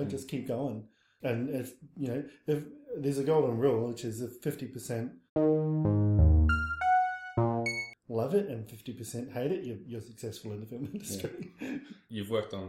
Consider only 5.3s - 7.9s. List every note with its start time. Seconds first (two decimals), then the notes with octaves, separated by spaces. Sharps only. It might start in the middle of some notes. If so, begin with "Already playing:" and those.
5.36 D#3
5.85 G#2
6.19 D#2
6.49 F6
6.81 F#5
7.37 A#2
7.66 C#7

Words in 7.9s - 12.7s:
love it and fifty percent hate it, you're, you're successful in the film industry. You've worked on